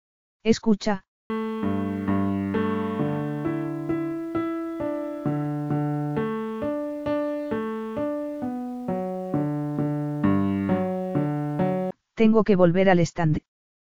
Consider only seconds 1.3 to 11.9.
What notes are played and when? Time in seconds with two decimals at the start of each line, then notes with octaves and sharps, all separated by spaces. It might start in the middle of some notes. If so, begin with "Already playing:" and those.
Already playing: A3
1.63 G2
2.08 G2
2.54 A3
2.99 D3
3.45 E4
3.89 E4
4.35 E4
4.80 D4
5.25 D3
5.70 D3
6.17 A3
6.62 D4
7.06 D4
7.51 A3
7.97 D4
8.42 B3
8.88 F#3
9.34 D3
9.78 D3
10.24 G2
10.69 F#3
11.15 D3
11.59 F#3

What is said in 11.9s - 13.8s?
tengo que volver al stand.